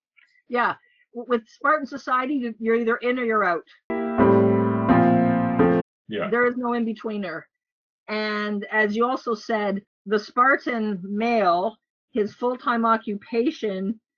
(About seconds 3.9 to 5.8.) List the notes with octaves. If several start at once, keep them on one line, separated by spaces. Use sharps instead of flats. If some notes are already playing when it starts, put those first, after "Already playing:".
Already playing: A#3 E4 G4 E5
A2 G3 C4
A#2 F3 C4 F4
F3 A3 C4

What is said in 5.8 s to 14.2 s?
Yeah, there is no in betweener. And as you also said, the Spartan male, his full-time occupation